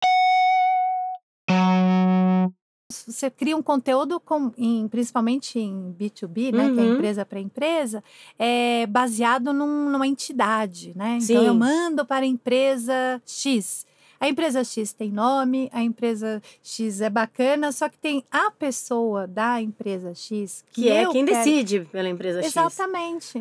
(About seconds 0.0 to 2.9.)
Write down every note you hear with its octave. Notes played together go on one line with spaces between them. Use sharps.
F#5
F#3